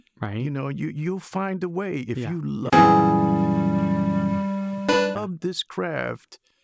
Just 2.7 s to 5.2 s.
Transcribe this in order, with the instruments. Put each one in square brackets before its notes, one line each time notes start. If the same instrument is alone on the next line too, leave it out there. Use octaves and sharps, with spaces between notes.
[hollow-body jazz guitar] F#2 A#2 E3 [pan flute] G3 [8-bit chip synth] C4 [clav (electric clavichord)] G#4
[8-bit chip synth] D4 B4